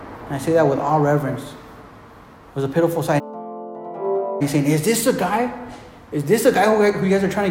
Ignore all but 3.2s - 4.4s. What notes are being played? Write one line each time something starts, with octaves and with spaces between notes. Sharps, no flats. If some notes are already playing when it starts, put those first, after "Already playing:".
Already playing: A3 C4 D4
F3
E3
F3
E3 G3
F3 A3
G3 B3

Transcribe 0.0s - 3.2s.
And I say that with all reverence. It was a pitiful sight.